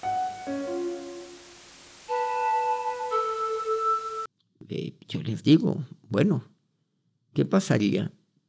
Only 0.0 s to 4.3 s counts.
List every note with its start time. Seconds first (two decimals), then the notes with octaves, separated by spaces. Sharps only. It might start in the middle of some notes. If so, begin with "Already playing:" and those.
0.03 F#5
0.47 C#4
0.66 F4
2.08 B4 A5
3.10 A4 E6